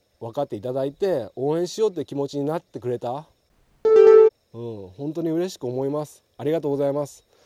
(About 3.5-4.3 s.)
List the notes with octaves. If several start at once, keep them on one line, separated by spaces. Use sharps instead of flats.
A4
G4
A4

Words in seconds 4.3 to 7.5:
うん、本当に嬉しく思います。ありがとうございます、